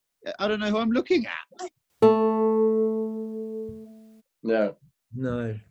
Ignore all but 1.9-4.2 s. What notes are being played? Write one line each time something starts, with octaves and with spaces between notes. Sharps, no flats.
A3 A4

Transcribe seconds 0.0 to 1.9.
I don't know who I'm looking at.